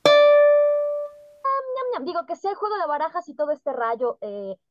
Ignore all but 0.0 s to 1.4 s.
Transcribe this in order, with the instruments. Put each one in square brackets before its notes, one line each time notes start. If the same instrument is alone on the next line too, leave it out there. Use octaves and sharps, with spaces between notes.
[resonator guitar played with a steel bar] D5